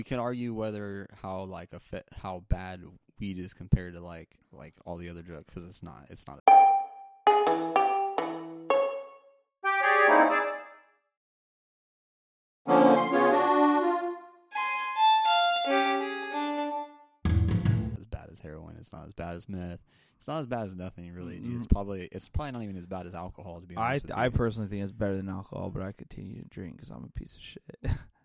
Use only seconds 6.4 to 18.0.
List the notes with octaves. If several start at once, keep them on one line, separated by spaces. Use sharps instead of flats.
G5
G#4
E3
G4
E3
C#5
G4 G5
G4 G#4 C#5 D5
A#3 C4 C#4 D#4 E4
G#4 D5 E6
D3 F3 A#3 B3 C#4
C6
C#3 B3 C#4 F4 C#5
D4 F#4
F4
G#5 C6
A5
F5
C#4 G4
G#4
D4
E2 G#2
A2 F3
C#2 A2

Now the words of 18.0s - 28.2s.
as bad as heroin it's not as bad as meth it's not as bad as nothing really dude. it's probably it's probably not even as bad as alcohol to be I honest I you. personally think it's better than alcohol, but I continue to drink because I'm a piece of shit.